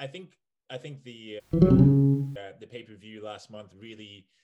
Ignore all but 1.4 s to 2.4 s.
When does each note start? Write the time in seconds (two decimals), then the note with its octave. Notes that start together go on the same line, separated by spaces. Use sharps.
1.53 E3
1.62 F#3
1.70 C3
1.79 C#3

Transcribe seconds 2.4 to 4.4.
uh, the pay per view last month really